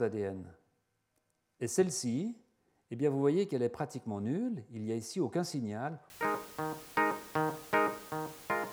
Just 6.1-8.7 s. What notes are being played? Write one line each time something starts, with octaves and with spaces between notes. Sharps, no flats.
G#3 D#4 A#4
D#3
G#3 D#4 A#4
D#3
G#3 D#4 A#4
D#3
G#3 F4 A#4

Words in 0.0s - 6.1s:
d'ADN et celle-ci, eh bien vous voyez qu'elle est pratiquement nulle. Il n'y a ici aucun signal,